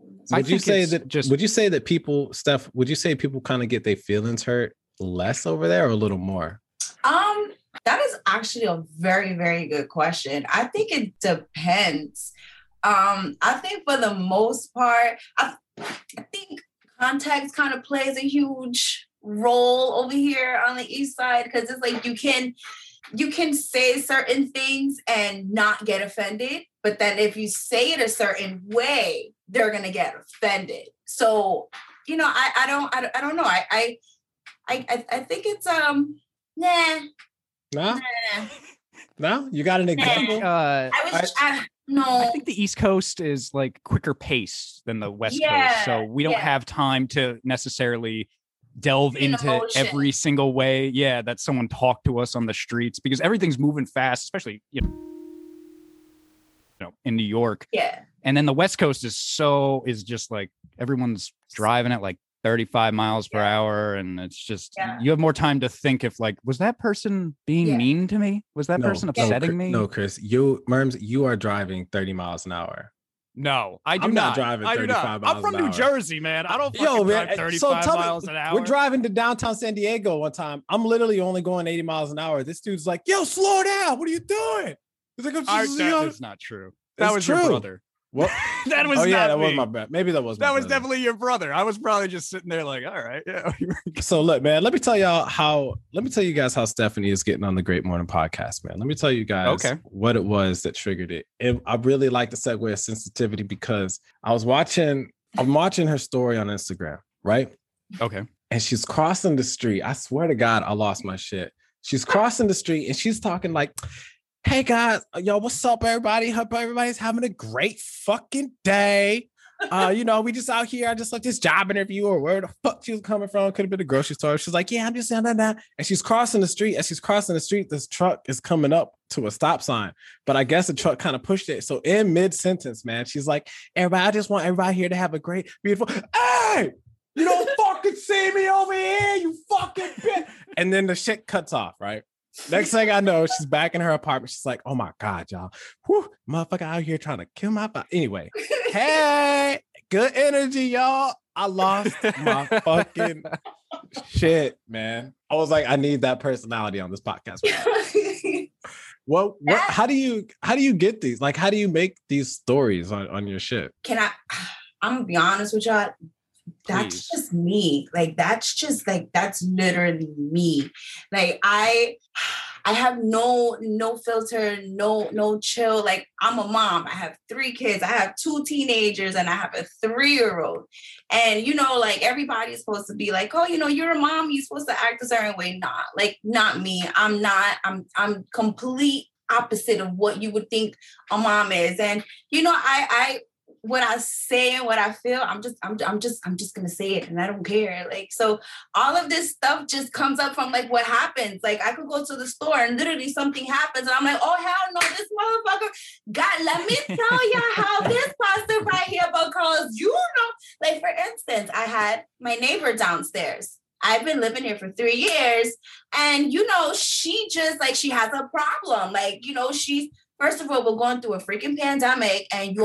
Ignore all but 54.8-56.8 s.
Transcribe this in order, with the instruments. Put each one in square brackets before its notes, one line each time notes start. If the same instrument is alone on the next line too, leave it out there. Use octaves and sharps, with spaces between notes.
[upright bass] D#4 F4